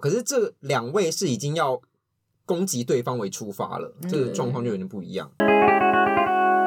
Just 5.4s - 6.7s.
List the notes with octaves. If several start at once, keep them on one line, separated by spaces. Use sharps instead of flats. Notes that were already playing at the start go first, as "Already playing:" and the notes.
Already playing: G#3 C#4 E4
G#4
F#4
G4
F#4
F#4
G4
F4
F#4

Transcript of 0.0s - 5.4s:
可是这两位是已经要攻击对方为出发了，嗯、这个状况就有点不一样。